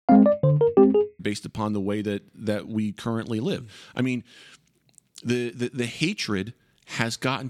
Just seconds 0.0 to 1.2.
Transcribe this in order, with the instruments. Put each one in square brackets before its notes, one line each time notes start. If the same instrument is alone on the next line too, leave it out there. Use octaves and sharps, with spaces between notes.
[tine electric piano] G#3 C4 F5
D5
D3 C5
A#4
G#3 C4 G4
G#4